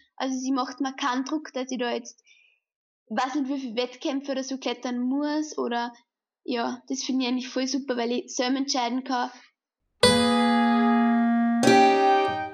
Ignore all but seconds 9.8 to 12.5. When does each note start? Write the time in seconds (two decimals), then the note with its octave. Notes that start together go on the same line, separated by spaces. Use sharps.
10.03 A#3 G#4 B4
11.63 C#4 D#4 G4 G5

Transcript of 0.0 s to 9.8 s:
Also sie macht mir keinen Druck, dass ich da jetzt, weiß nicht wie viele Wettkämpfe oder so klettern muss oder, ja, das finde ich eigentlich voll super, weil ich selber entscheiden kann,